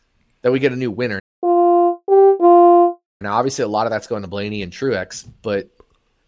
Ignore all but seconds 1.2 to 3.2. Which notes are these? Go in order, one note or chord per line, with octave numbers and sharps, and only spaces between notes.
F4
G4
F4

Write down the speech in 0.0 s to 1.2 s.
that we get a new winner.